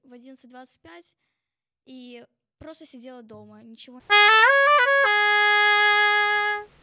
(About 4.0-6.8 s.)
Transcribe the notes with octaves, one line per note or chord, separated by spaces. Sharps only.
G#4
A4
C#5
D5
B4
C#5
G#4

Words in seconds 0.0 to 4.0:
в 11.25 и просто сидела дома, ничего